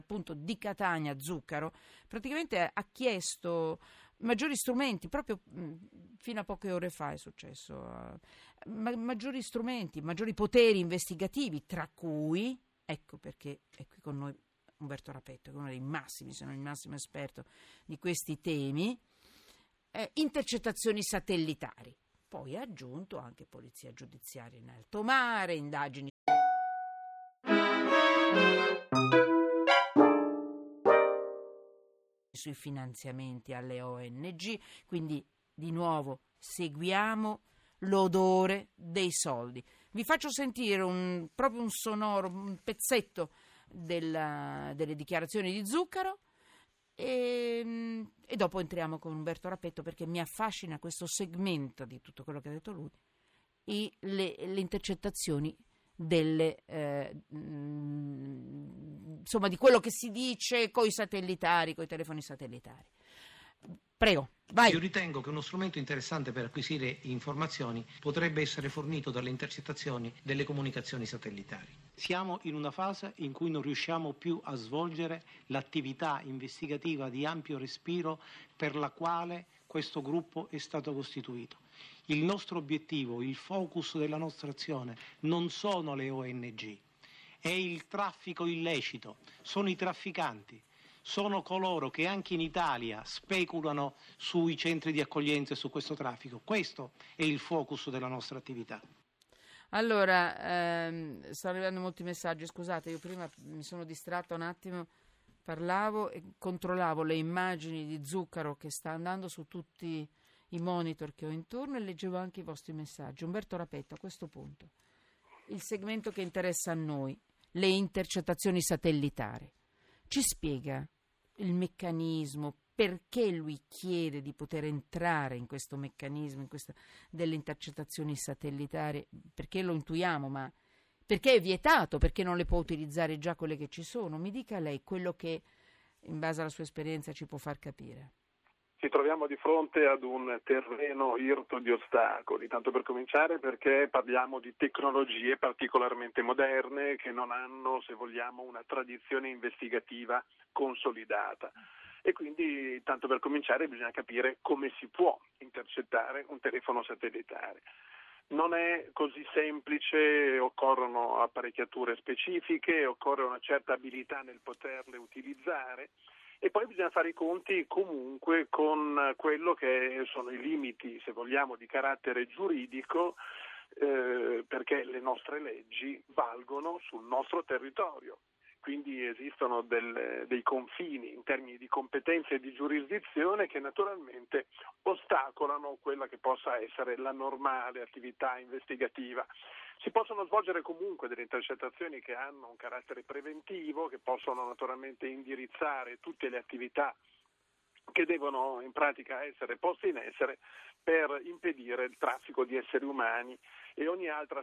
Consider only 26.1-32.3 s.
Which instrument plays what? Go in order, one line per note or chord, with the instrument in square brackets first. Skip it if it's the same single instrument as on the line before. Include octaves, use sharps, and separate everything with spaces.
[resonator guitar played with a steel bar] F#5
[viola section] G#3 C4 E4
D#4 E4 C#5
F#3 G#3 C5
[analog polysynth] C3 D#6
E4 B4
C#5 F5 G5 B5
[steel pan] D4 D#4 F4 G#4 A4 D5
G4 A#4 C5 D5 D#5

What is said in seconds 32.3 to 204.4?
sui finanziamenti alle ONG, quindi di nuovo seguiamo l'odore dei soldi. Vi faccio sentire un, proprio un sonoro, un pezzetto della, delle dichiarazioni di Zuccaro e, e, dopo entriamo con Umberto Rapetto perché mi affascina questo segmento di tutto quello che ha detto lui e le, le intercettazioni delle, eh, insomma, di quello che si dice con i satellitari, con i telefoni satellitari. Prego. Vai. Io ritengo che uno strumento interessante per acquisire informazioni potrebbe essere fornito dalle intercettazioni delle comunicazioni satellitari. Siamo in una fase in cui non riusciamo più a svolgere l'attività investigativa di ampio respiro per la quale questo gruppo è stato costituito. Il nostro obiettivo, il focus della nostra azione non sono le ONG, è il traffico illecito, sono i trafficanti, sono coloro che anche in Italia speculano sui centri di accoglienza e su questo traffico. Questo è il focus della nostra attività. Allora, ehm, stanno arrivando molti messaggi, scusate, io prima mi sono distratta un attimo, parlavo e controllavo le immagini di zucchero che sta andando su tutti i monitor che ho intorno e leggevo anche i vostri messaggi. Umberto Rapetto, a questo punto, il segmento che interessa a noi, le intercettazioni satellitari, ci spiega il meccanismo, perché lui chiede di poter entrare in questo meccanismo, in questa, delle intercettazioni satellitari, perché lo intuiamo, ma perché è vietato, perché non le può utilizzare già quelle che ci sono? Mi dica lei quello che, in base alla sua esperienza, ci può far capire ci troviamo di fronte ad un terreno irto di ostacoli, tanto per cominciare perché parliamo di tecnologie particolarmente moderne che non hanno, se vogliamo, una tradizione investigativa consolidata. E quindi, tanto per cominciare, bisogna capire come si può intercettare un telefono satellitare. Non è così semplice, occorrono apparecchiature specifiche, occorre una certa abilità nel poterle utilizzare e poi bisogna fare i conti comunque con quello che sono i limiti, se vogliamo, di carattere giuridico, eh, perché le nostre leggi valgono sul nostro territorio quindi esistono del, dei confini in termini di competenze e di giurisdizione che naturalmente ostacolano quella che possa essere la normale attività investigativa. Si possono svolgere comunque delle intercettazioni che hanno un carattere preventivo, che possono naturalmente indirizzare tutte le attività che devono in pratica essere poste in essere per impedire il traffico di esseri umani e ogni altra